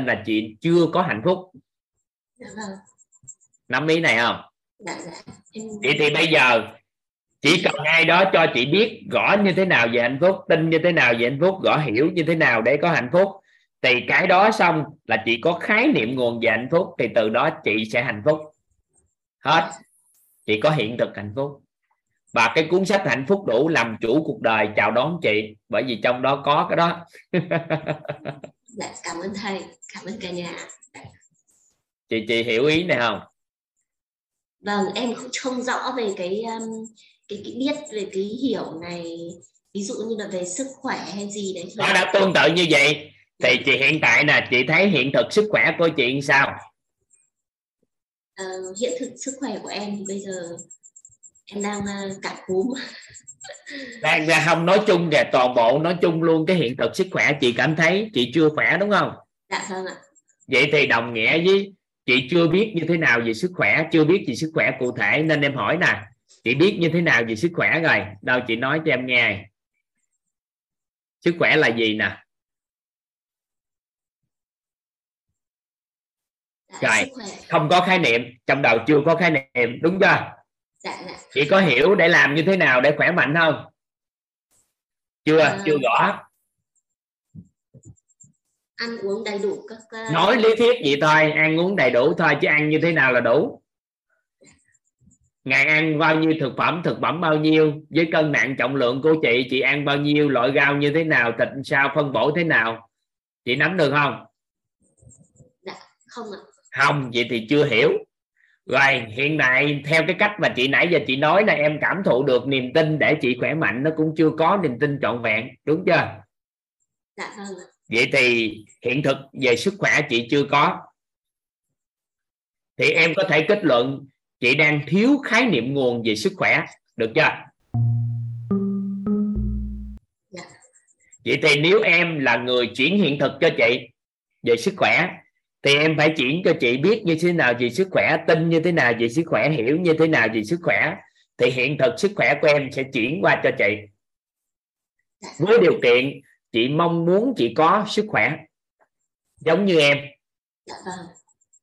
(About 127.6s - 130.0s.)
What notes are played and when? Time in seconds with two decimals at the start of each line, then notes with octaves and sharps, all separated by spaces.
127.74 A#2
128.51 G3
129.07 G#3
129.36 A#1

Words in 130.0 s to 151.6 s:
Dạ. Vậy thì nếu em là người chuyển hiện thực cho chị về sức khỏe thì em phải chuyển cho chị biết như thế nào về sức khỏe tin như thế nào về sức khỏe hiểu như thế nào về sức khỏe thì hiện thực sức khỏe của em sẽ chuyển qua cho chị. Với điều kiện chị mong muốn chị có sức khỏe giống như em. Dạ vâng.